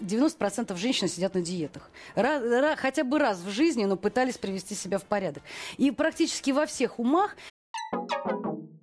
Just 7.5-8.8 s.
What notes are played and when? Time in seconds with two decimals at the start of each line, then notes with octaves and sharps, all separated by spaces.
7.74 A5 A#5 B6
7.93 F#3 A#3 B3 C#4 F4 G#4
8.09 C#5 D5 G#5 A#5 C#6 D#6
8.25 F#3 G#3 A3 C4 G#4 B4
8.44 D#3 E3 G3 A3